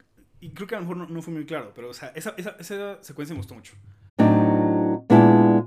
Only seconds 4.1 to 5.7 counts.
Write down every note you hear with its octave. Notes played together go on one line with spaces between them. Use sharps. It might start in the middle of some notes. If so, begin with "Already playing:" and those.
A2 F#3 C4 D4 D#4
A#2 G#3 B3 D4 E4 A5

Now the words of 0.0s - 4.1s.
y creo que a lo mejor no, no fue muy claro, pero, o sea, esa, esa, esa secuencia me gustó mucho.